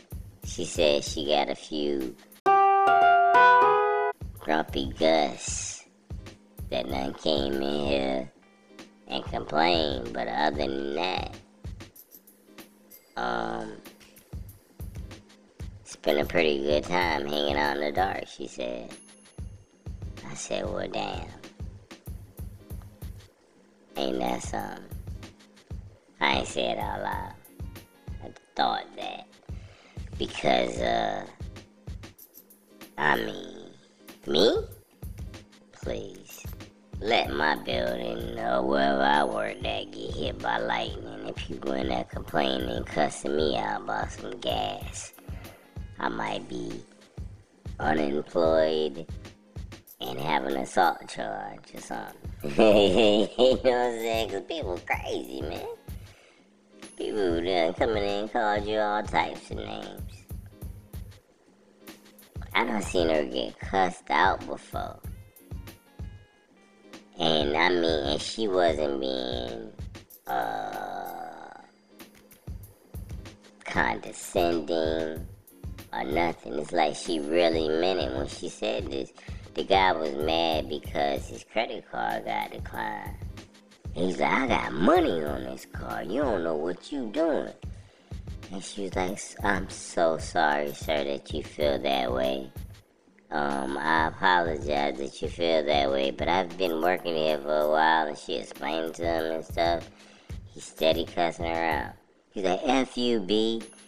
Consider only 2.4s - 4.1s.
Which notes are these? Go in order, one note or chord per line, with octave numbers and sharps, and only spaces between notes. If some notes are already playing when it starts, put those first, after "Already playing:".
G4
F5
F5
B4
G#4